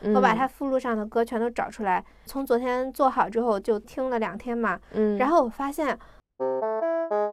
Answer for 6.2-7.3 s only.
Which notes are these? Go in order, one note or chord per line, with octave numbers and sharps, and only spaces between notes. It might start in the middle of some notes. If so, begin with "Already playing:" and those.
C3
A3
E4
G#3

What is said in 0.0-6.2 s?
我把它附录上的歌全都找出来，从昨天做好之后就听了两天嘛，嗯，然后我发现。